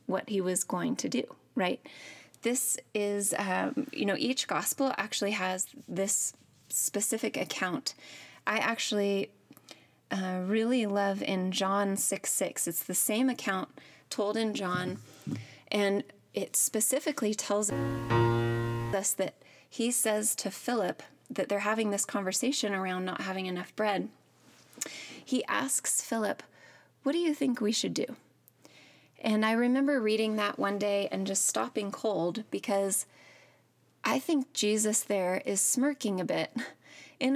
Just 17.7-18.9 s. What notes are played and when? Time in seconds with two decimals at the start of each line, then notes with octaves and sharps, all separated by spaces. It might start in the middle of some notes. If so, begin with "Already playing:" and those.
Already playing: A#2 C#4
18.10 A#2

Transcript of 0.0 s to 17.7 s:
what he was going to do, right? This is, um, you know, each gospel actually has this specific account. I actually uh, really love in John 6 6. It's the same account told in John, and it specifically tells